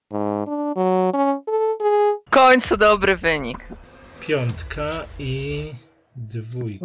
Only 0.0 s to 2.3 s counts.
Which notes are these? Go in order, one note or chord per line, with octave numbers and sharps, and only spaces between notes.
G#2
D4
F#3
C#4
A4
G#4